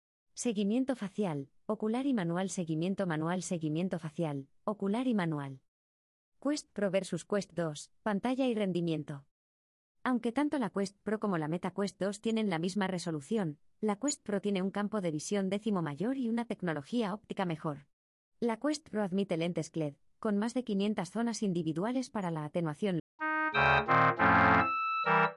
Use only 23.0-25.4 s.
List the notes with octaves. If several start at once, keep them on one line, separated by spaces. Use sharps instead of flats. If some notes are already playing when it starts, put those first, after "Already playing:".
D#4
D2 C#3 G5 D#6 E6
A#2 D#3 C4
F2 A2 F3 A3 C4 C#4
E6
E3 G3 A#4 E6